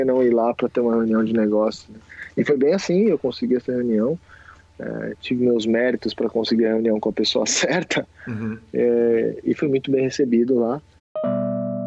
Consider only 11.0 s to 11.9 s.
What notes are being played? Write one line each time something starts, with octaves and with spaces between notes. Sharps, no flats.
D#5
B2 G3 B3 D5 E5